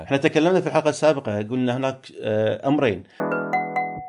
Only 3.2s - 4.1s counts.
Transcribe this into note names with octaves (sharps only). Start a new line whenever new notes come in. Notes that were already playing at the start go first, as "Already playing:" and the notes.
Already playing: E3 G#3 B3 D4 F#4
B4
F#5
F#5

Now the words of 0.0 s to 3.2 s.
إحنا تكلمنا في الحلقة السابقة قلنا هناك آه، أمرين